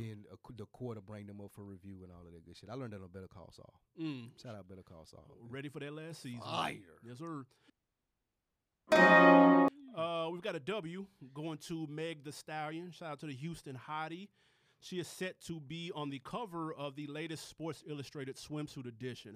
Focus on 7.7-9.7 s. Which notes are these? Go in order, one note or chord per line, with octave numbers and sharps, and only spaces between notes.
F3 F#3 C#4 D#4 D#5